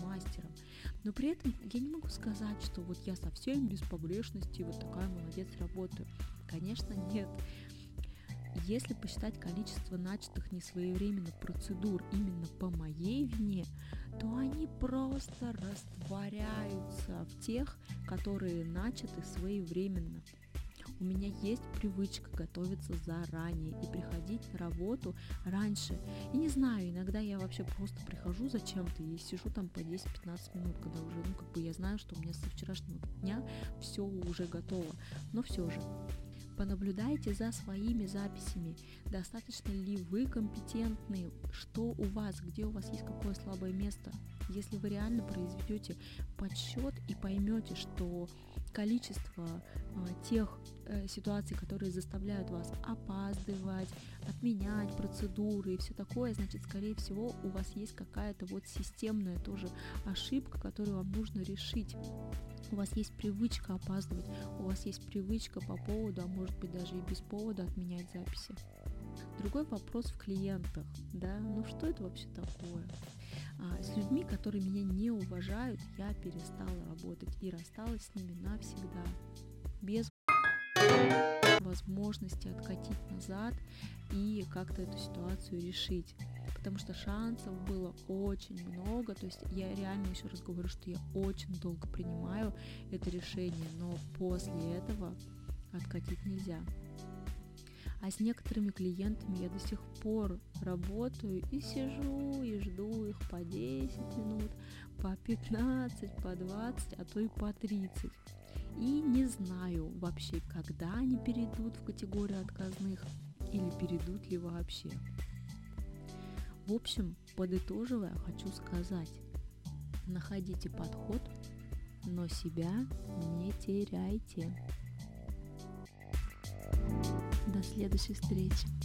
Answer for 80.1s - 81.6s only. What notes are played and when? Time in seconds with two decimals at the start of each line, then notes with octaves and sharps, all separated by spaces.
80.28 D#6 C7 D#7
80.44 G#6
80.76 G#3 F#4
80.89 A#1 C3 B3
81.10 D#4 A#4 G5
81.43 G#3 E4 A4